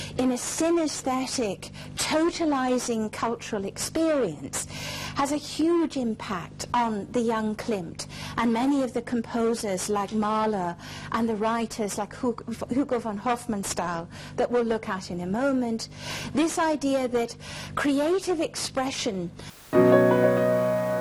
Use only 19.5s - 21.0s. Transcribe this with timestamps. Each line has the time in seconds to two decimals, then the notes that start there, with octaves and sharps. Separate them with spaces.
19.73 C#2 B2 F#3 D#5
19.92 C#5
20.11 B4
20.24 C#5
20.37 D#5